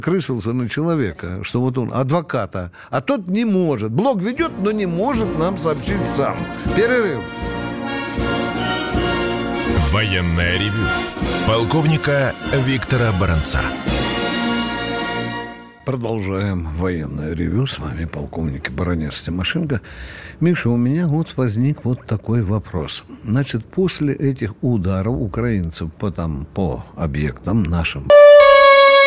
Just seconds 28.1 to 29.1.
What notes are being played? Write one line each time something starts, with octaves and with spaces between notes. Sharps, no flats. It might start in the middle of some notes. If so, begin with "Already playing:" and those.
Already playing: D5
C#5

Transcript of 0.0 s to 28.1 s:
окрысился на человека, что вот он адвоката, а тот не может. Блог ведет, но не может нам сообщить сам. Перерыв. Военное ревю полковника Виктора Баранца. Продолжаем военное ревю. С вами полковник Баранец Тимошенко. Миша, у меня вот возник вот такой вопрос. Значит, после этих ударов украинцев по, там, по объектам нашим